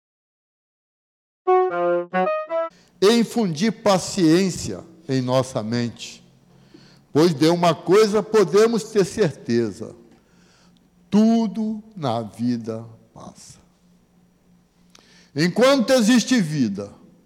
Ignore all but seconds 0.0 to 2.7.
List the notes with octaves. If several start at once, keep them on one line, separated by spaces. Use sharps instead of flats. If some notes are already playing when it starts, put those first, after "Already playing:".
F#4
F3
F#3
D#5
E4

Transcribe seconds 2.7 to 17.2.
e infundir paciência em nossa mente. Pois de uma coisa podemos ter certeza: tudo na vida passa. Enquanto existe vida,